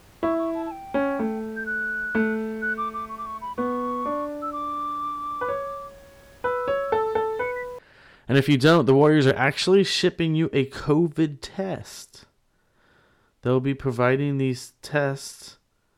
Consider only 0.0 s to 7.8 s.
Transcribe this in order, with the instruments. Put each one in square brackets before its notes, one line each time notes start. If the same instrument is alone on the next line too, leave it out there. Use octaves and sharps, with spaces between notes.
[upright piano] E4 [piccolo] C#6
[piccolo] C#6
A5
A5
G5
[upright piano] C#4
A3
[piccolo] G6
F#6
[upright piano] A3
[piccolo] F#6
D6
D6
C#6
D6
C#6
B5
[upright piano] B3 [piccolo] C#6
[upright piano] D4
[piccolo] E6
D6
[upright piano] B4
C#5
[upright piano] B4 [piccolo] E6
[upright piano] C#5
A4
A4
[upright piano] B4 [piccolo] C#7
[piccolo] B6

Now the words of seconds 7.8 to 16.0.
And if you don't, the Warriors are actually shipping you a COVID test. They'll be providing these tests